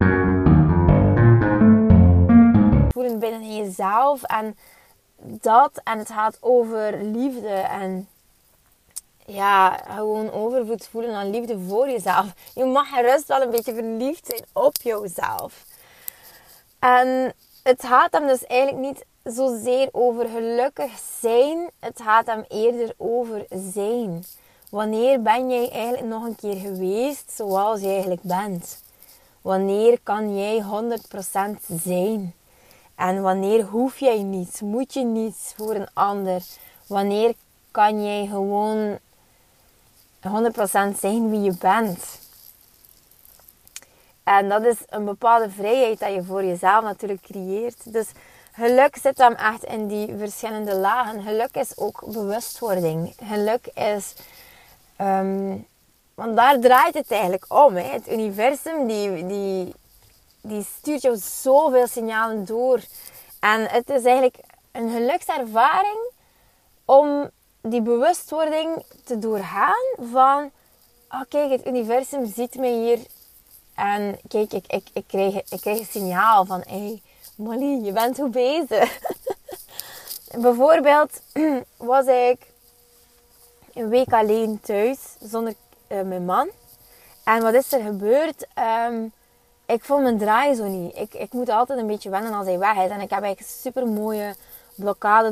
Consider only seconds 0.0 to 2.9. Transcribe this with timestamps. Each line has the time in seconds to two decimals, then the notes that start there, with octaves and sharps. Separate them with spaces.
0.01 F#2
0.28 F#2
0.46 D#2
0.68 F2
0.88 G1
1.16 A#2
1.41 G#2
1.61 A3
1.90 F2
2.29 A#3
2.54 G#2
2.72 C#2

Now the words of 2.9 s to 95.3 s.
voelen binnen jezelf. En dat, en het gaat over liefde en ja, gewoon overvloed voelen aan liefde voor jezelf. Je mag gerust wel een beetje verliefd zijn op jezelf. En het gaat hem dus eigenlijk niet zozeer over gelukkig zijn. Het gaat hem eerder over zijn. Wanneer ben jij eigenlijk nog een keer geweest zoals je eigenlijk bent? Wanneer kan jij 100% zijn? En wanneer hoef jij niets, moet je niets voor een ander? Wanneer kan jij gewoon 100% zijn wie je bent? En dat is een bepaalde vrijheid dat je voor jezelf natuurlijk creëert. Dus geluk zit dan echt in die verschillende lagen. Geluk is ook bewustwording. Geluk is. Um, want daar draait het eigenlijk om. Hè. Het universum die, die, die stuurt jou zoveel signalen door. En het is eigenlijk een gelukservaring om die bewustwording te doorgaan van... Oh kijk, het universum ziet me hier. En kijk, ik, ik, ik, krijg, ik krijg een signaal van... Hé, hey, Molly, je bent goed bezig. Bijvoorbeeld was ik een week alleen thuis zonder uh, mijn man. En wat is er gebeurd? Um, ik vond mijn draai zo niet. Ik, ik moet altijd een beetje wennen als hij weg is. En ik heb eigenlijk super mooie blokkade